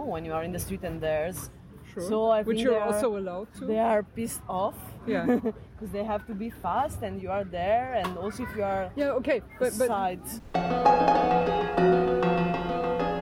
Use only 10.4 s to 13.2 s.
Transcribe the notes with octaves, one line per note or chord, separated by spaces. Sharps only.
F3 F#5
B3
F3 G#5
D#4
G#5
B3 F#5
F3
F3 G#4
F3
F3 F#4
B3
B3
F3
F3
F3
B3
F3
D4 G#4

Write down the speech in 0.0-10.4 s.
When you are in the street and there's Mm-hmm. Sure. so I Which think you're they are- also allowed to. they are pissed off Yeah. because they have to be fast and you are there and also if you are Yeah, okay, but but,